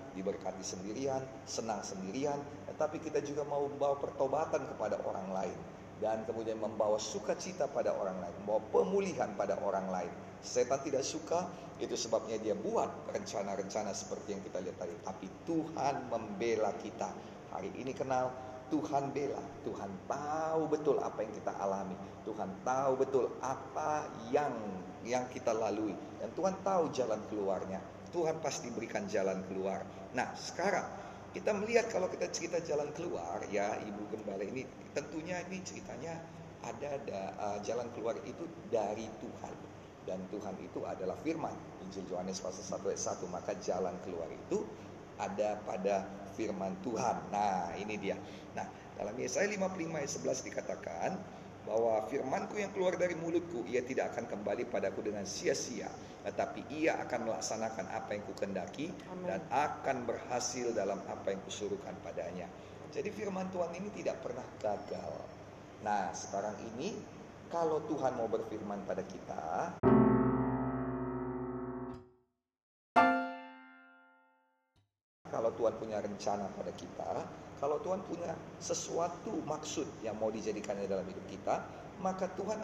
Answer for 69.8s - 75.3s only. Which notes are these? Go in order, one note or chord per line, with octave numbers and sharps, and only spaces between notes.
B1 C3 A3
C4 F5 A5 D6